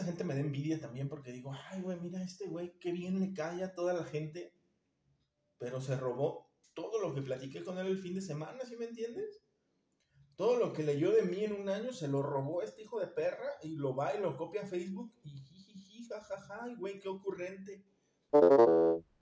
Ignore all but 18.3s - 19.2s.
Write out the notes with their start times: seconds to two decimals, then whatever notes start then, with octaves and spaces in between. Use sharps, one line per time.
18.34 D3
18.42 F2
18.50 C#3
18.58 A#2
18.66 E2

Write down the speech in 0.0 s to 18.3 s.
gente me da envidia también porque digo, ay, güey, mira este güey, qué bien le cae a toda la gente, pero se robó todo lo que platiqué con él el fin de semana, ¿sí me entiendes? Todo lo que leyó de mí en un año se lo robó este hijo de perra y lo va y lo copia a Facebook y jijiji, jajaja, güey, qué ocurrente.